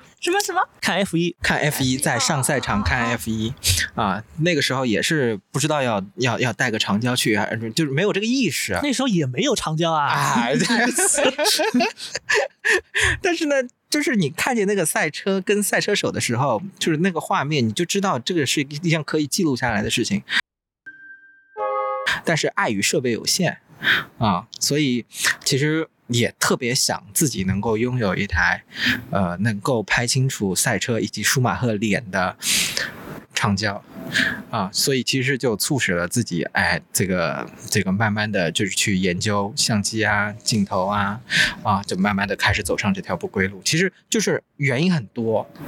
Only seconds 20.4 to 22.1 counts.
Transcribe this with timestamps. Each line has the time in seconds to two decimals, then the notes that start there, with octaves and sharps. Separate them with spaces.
20.86 G6
21.58 G#4 C5 D#5 C#6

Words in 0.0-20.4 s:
什么什么？看 F 一，看 F 一，在上赛场看 F 一 啊，那个时候也是不知道要要要带个长焦去，还是就是没有这个意识。那时候也没有长焦啊。啊，但是呢，就是你看见那个赛车跟赛车手的时候，就是那个画面，你就知道这个是一项可以记录下来的事情。